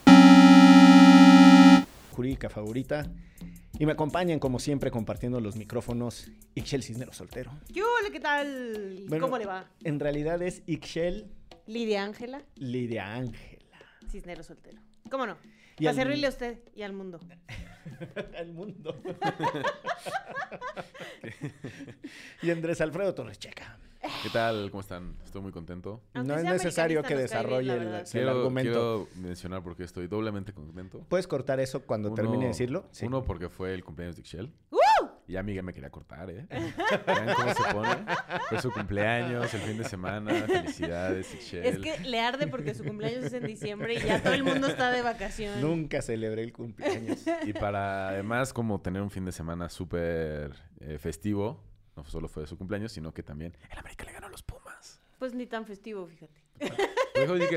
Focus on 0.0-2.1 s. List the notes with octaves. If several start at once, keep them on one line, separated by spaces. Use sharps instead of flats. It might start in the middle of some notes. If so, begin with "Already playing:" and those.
F#3 C4 C#4